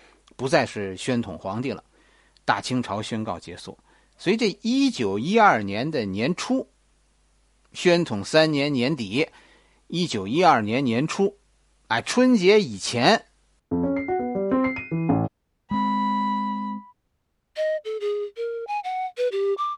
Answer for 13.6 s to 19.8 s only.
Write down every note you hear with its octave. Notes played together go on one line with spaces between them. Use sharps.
F2
C#4
C7
F#4
B3
G3
C4
C7
D#7
E3
A1
G#3 C4 B5
D#5
A4
G#4
A#4
G#5
F#5
B4
G4
D6